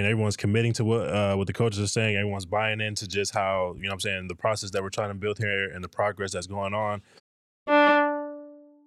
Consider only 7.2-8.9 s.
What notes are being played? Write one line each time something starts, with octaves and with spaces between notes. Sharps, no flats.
D4